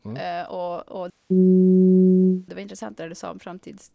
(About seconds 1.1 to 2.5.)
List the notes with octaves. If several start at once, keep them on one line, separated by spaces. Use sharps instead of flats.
F#3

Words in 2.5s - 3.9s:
det var intressant det du sa om framtids...